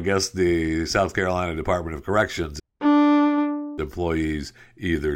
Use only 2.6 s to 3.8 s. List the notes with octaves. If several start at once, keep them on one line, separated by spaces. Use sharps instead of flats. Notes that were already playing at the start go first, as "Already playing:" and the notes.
D4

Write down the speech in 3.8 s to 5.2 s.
employees either